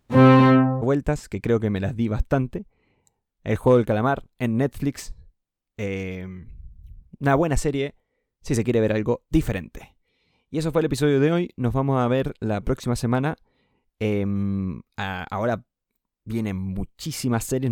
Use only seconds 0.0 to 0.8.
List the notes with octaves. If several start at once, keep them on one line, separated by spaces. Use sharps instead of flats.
C3 C4